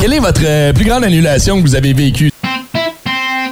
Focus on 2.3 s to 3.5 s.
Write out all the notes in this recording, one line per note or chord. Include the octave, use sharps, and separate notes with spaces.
C4
E4
C4